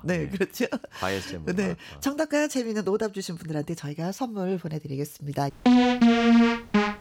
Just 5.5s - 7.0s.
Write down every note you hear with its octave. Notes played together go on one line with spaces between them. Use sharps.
B3
A#3
G#3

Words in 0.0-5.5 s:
네, 네. 그렇죠. YSM. 네. 정답과 재미있는 오답 주신 분들한테 저희가 선물 보내드리겠습니다.